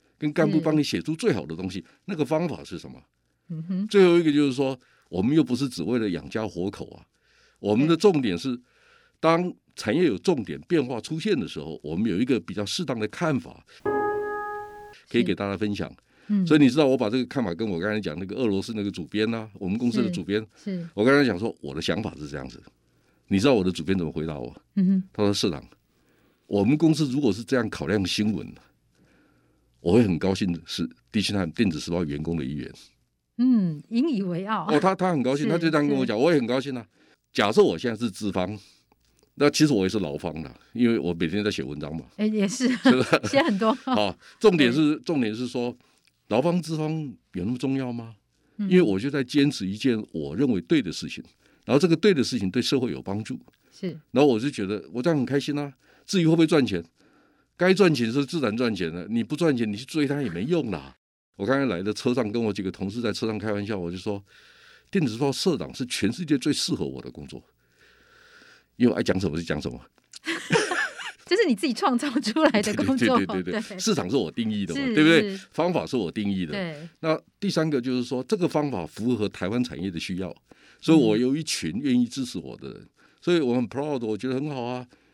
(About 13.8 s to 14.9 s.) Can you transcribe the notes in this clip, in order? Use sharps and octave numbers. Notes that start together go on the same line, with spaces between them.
G#4